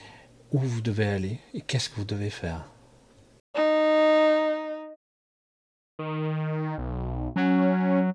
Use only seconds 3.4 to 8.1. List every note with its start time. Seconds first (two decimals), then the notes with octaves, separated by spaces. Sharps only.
3.55 D#4
5.99 D#3
6.78 B1
7.36 F#3 C#4